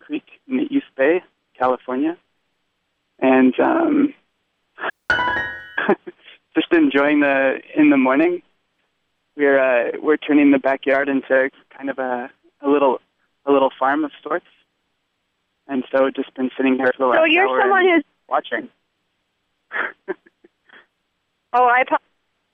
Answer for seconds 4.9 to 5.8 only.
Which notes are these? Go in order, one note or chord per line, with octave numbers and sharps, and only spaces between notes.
F#6
B5
G#6
A#6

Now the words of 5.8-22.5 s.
just enjoying the in the morning. We're uh, we're turning the backyard into kind of a, a little a little farm of sorts, and so just been sitting here for the last so you're hour someone who's watching. Oh, I.